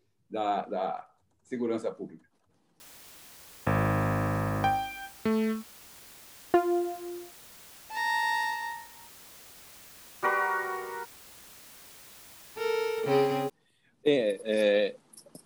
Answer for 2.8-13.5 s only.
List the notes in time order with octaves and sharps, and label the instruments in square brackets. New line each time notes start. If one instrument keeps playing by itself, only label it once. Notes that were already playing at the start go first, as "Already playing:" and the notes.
[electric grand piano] G#1
G5
A3
[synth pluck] F4
[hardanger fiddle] A5 A#5
[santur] G3 F#4 A#4 B4
[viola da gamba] A4 A#4
C#3 C4 G#4